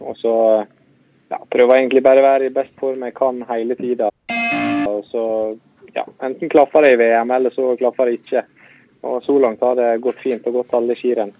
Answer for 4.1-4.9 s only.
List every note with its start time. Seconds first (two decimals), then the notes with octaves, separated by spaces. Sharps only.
4.30 A#3 F5
4.51 D4